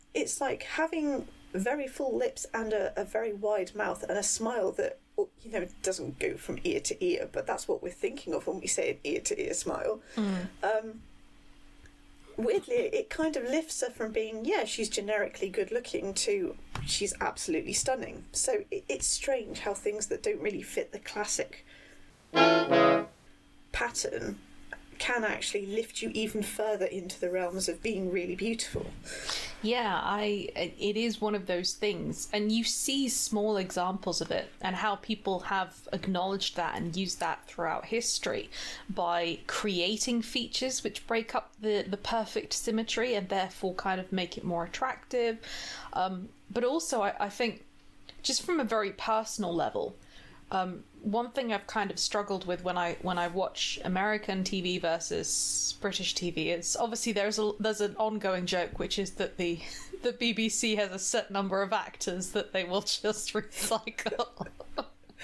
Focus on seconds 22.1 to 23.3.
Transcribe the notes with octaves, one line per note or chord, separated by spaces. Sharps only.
E3 A3 C#4 F4
C#3 E3 G#3